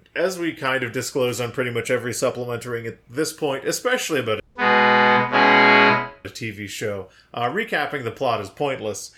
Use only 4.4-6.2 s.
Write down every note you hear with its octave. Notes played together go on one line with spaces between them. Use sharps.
B2 G#3 B3
B2 G#3 C#4 E4 G#4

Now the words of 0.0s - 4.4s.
as we kind of disclose on pretty much every supplementary at this point, especially about